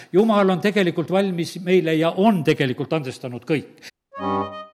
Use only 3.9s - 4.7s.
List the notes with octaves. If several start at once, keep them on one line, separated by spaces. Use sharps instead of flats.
C#5
G2 G3 C#4 D#5
D#5
D#5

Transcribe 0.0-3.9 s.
jumal on tegelikult valmis meile ja on tegelikult andestanud kõik.